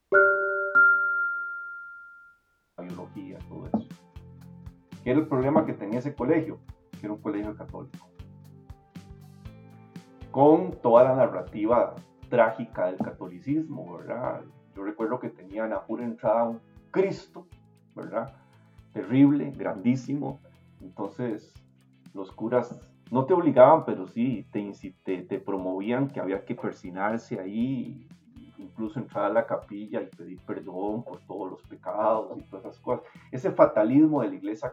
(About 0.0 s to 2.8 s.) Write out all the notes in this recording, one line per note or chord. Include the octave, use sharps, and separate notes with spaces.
G4 D5 F6 F#6
F6